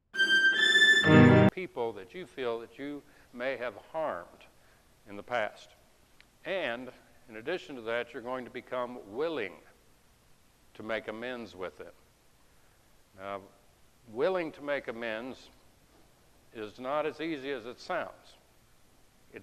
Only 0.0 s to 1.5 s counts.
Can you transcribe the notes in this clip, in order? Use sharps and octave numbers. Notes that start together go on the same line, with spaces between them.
G6
A6
G2 B2 D#3 G3